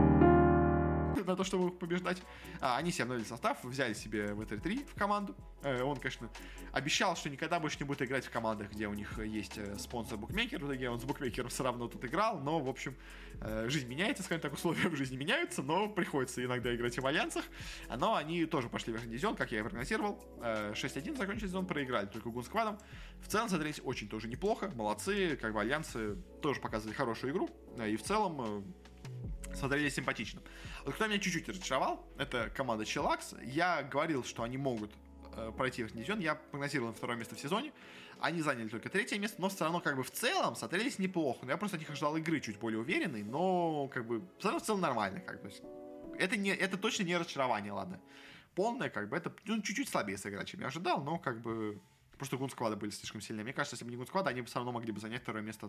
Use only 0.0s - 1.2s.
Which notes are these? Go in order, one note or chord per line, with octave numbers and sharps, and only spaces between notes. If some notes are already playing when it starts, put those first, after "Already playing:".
Already playing: D#2 C#3 G3 C#4
F4